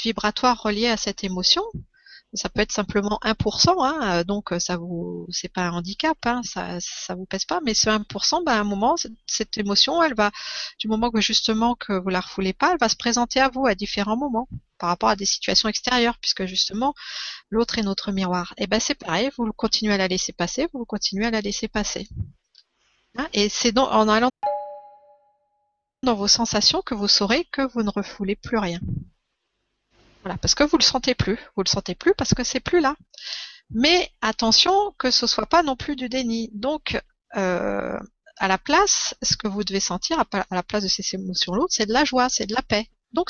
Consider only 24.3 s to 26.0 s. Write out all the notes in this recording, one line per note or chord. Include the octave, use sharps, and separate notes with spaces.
D5 G#5